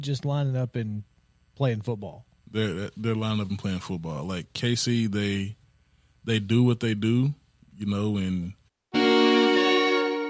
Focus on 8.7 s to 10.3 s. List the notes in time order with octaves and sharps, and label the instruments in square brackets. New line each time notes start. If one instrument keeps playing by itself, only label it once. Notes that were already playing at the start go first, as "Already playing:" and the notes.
[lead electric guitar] A#3 [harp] D4 [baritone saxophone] F#4 [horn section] A#4
[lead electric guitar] C#5